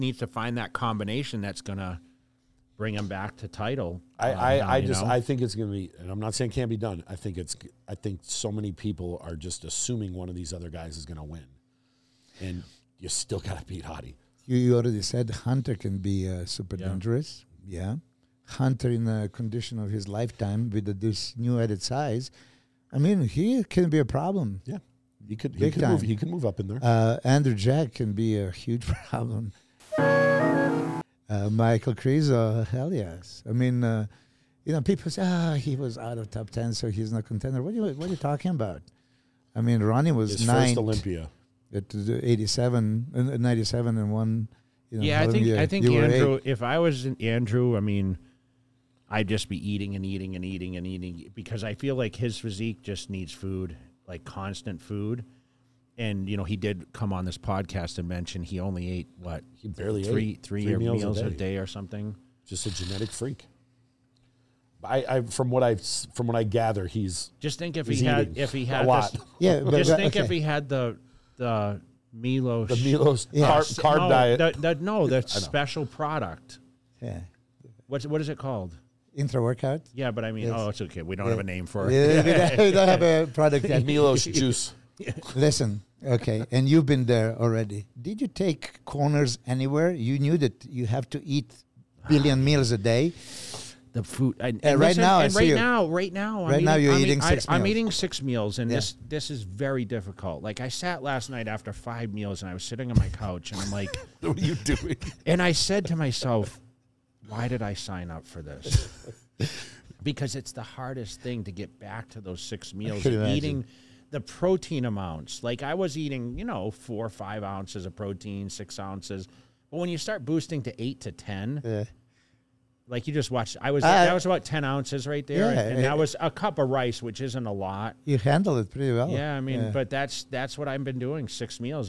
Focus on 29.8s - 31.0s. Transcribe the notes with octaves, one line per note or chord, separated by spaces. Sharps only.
D#5
B2 D#3 C#5
C#3 E3 D#5
C#5
A#4